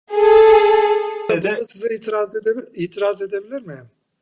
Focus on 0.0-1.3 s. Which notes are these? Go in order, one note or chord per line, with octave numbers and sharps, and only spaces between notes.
G#4 A4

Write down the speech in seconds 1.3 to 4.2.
de burada size itiraz, edebilir, itiraz edebilir miyim?